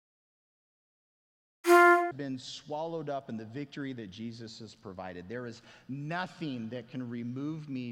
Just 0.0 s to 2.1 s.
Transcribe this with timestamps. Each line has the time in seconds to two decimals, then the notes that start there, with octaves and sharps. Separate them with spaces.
1.66 F4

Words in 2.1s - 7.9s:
been swallowed up in the victory that Jesus has provided. There is nothing that can remove me